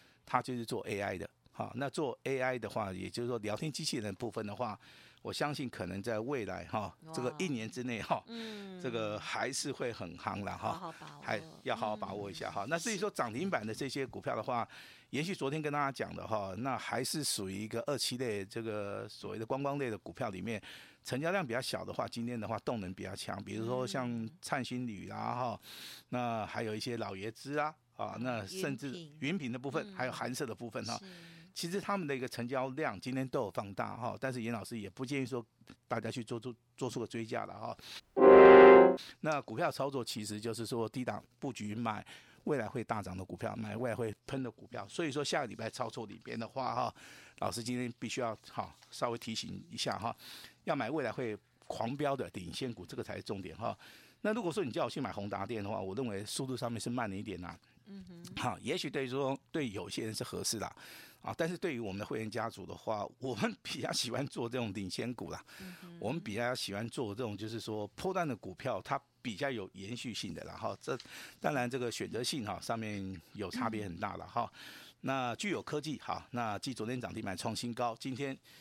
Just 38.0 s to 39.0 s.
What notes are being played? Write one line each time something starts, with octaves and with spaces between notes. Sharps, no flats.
G#2 D#3 F#3 C4 F4 G4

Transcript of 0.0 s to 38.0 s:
它就是做 AI 的。好，那做 AI 的话，也就是说聊天机器人部分的话，我相信可能在未来哈，这个一年之内哈，嗯，这个还是会很夯了哈，还要好好把握一下哈。那至于说涨停板的这些股票的话，延续昨天跟大家讲的哈，那还是属于一个二期类这个所谓的观光类的股票里面，成交量比较小的话，今天的话动能比较强，比如说像灿星旅啊哈，那还有一些老爷子啊啊，那甚至云品。的部分，还有寒舍的部分哈。其实他们的一个成交量今天都有放大哈，但是严老师也不建议说大家去做出做出个追加了哈。